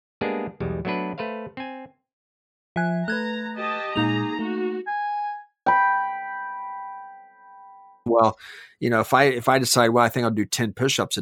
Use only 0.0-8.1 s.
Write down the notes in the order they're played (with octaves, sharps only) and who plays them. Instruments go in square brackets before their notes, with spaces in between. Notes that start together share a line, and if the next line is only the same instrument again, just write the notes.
[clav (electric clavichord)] G3 G#3 A#3 B3 D4 G#4
B1 E2 B2 G3 G#3
F#3 A3 B3 D4 B4
A3 B4 C5 F5
C4 G#5
[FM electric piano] F3 G#5 [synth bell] E5 F#6
[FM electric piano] A3 B4 [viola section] A#5 [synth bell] F#6 G#6
[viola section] G4 D#5 A5
[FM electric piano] A#2 G#3 [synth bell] A#3 D#4 F7 [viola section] G#4 A#5
[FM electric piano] A3 [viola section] F#4
[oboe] G#5
[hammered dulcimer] G5 B5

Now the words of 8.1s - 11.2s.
Well, you know, if I if I decide, well, I think I'll do ten push-ups a